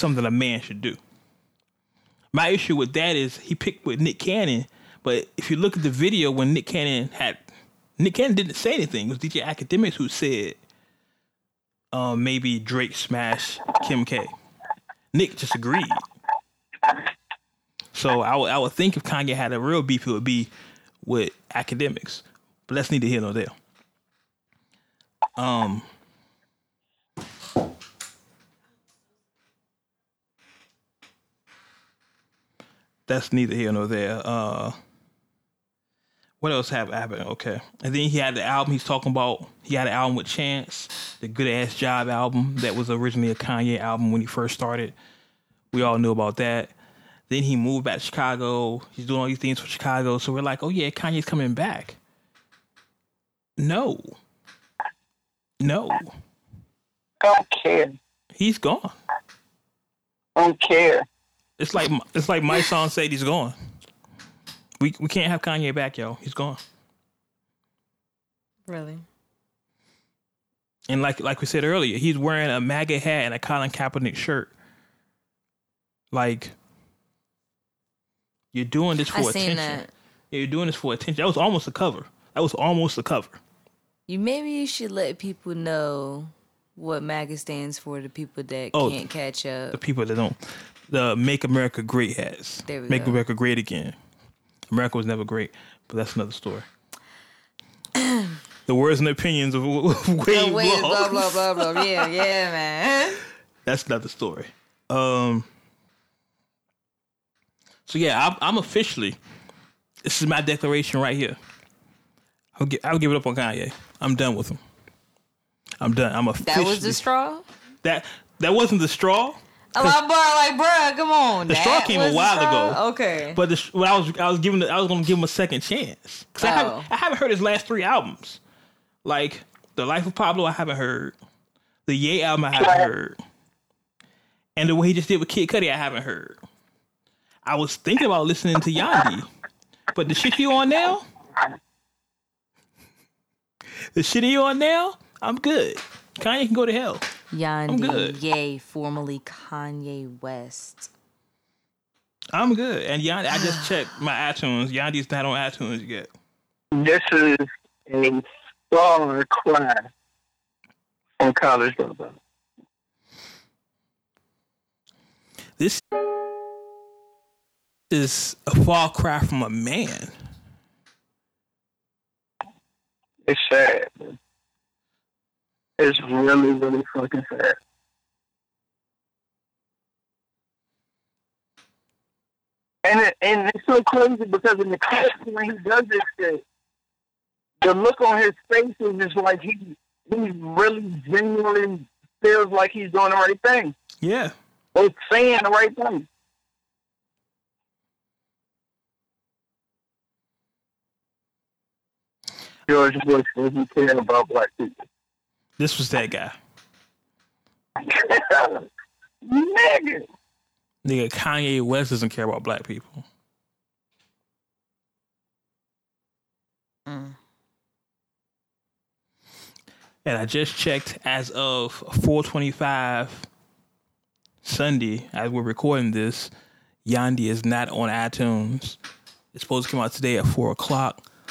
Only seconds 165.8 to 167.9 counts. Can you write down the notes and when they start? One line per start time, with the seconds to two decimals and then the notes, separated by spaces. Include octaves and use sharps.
165.92 G#4 D5 G#5